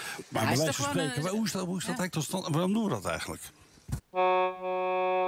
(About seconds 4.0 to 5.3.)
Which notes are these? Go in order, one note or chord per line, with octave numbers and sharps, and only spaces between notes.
F#3
F#3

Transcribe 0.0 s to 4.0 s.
Maar Ja, bij wijze van spreken, een- hoe is dat, hoe is dat Ja. eigenlijk tot stand? Waarom doen we dat eigenlijk?